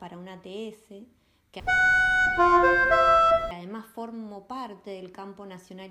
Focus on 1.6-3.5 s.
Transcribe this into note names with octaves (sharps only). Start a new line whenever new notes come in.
F#5
F4
C5
E5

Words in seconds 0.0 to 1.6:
para una ATS, que